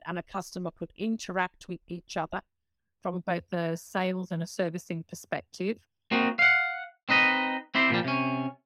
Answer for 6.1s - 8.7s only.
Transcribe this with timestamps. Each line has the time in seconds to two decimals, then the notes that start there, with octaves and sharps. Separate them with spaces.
6.11 A#3 C4 D#4 F#4
6.39 F5 F#5
7.09 C4 D#4 B4 D#5
7.75 C4 E4 G4 C5
7.90 A#2 F3 G3
8.04 C3 C#4